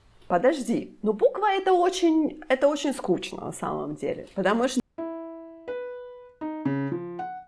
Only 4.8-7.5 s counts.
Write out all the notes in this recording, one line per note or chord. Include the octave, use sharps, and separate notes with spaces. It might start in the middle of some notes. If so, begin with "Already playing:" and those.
E4
B4
D#4
C#3
F3
F#5